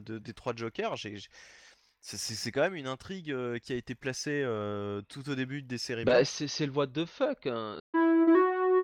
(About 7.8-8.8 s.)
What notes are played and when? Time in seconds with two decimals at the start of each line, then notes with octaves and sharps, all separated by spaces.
7.94 E4
8.27 E4
8.35 F#4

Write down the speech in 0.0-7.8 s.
de- des trois Jokers, j'ai j'ai- c'est quand même une intrigue euh, qui a été placée euh, tout au début des séries. Bah, c'est le what the fuck, hein.